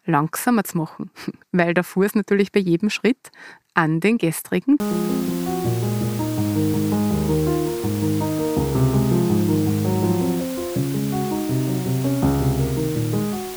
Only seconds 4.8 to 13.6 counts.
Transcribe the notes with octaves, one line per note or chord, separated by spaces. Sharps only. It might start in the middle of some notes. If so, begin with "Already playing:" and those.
Already playing: G#3
F3
C4
F3
F#4
A#2
G#3
A#2
D#4
G#2
D#3
G#2
G#3
D#2
D#3
F4
A#3
G#2
D#3
D#4
A#3
C#2
C3
G#3
F3
G#2
D#3
G#2
F#3
F3
C4
C5
F4
C#3
G#3
F#4
D#4
C3
F#3
C3
C#4
C#2
C3
A#3
D#3
A#2
G#3
F#4